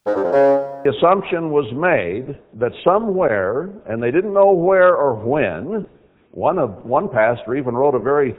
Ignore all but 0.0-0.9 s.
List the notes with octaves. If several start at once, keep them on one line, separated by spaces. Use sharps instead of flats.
G#2
G2
F2
C#3